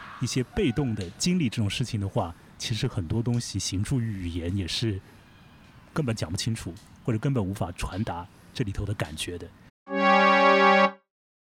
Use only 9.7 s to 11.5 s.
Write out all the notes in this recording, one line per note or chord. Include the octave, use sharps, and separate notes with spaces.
G3 C#4 G4 C#5